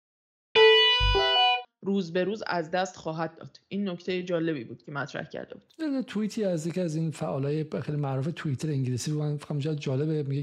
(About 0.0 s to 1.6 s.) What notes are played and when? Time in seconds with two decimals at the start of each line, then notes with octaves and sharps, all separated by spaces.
0.56 A4 B4
1.00 G1
1.15 G4 E5
1.36 F#5